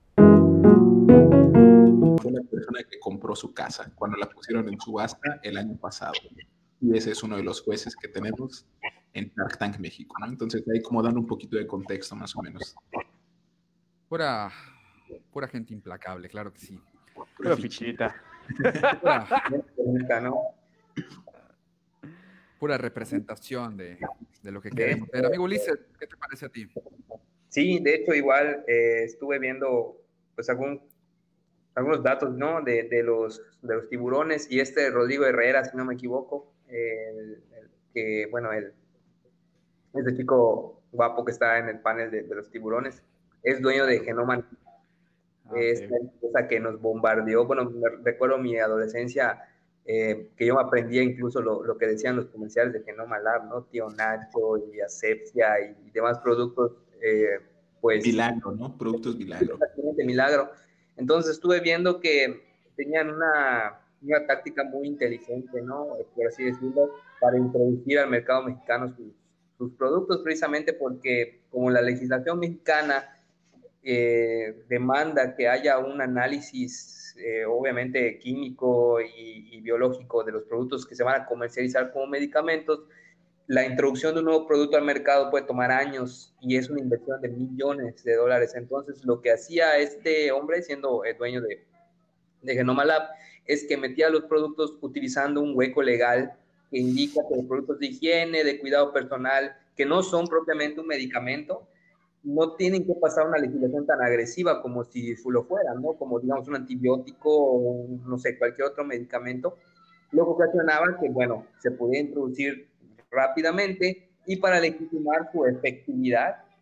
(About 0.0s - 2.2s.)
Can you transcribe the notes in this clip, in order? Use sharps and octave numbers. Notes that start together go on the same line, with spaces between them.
F#2 E3 G#3
A#2 F#3 G#3
F#2 C#3 E3 B3
C#4
A#2 F#3 A#3
E3